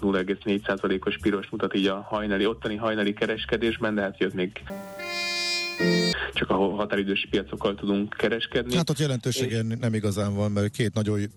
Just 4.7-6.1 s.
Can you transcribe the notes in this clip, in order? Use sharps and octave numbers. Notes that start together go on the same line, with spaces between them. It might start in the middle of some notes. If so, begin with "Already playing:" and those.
Already playing: G3
F4
F3 A3 A#4